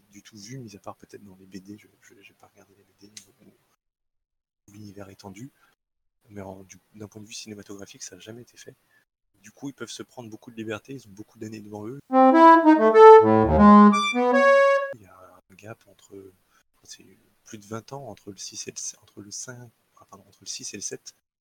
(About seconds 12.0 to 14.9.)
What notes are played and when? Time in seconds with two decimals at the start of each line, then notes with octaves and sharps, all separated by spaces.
12.12 C4
12.33 E4
12.65 D#4
12.78 A3
12.94 A4
13.21 A2
13.44 D#2
13.57 G#3
13.93 D6
14.15 B3
14.33 C#5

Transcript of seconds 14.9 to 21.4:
Il y a un gap entre plus de 20 ans entre le 6 et le, entre le 5, pardon, entre le 6 et le 7.